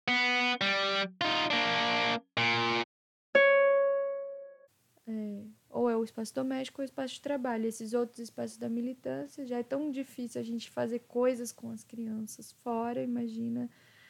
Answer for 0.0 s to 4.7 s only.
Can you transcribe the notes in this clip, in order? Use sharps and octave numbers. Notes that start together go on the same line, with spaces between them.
B3
G3
D#4 F4
A#3 D4
A#2
C#5